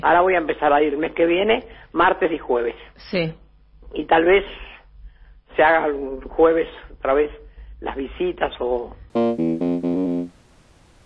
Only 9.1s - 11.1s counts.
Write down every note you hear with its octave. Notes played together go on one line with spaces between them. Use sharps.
A#2
E2
F2
F2
F#2
F2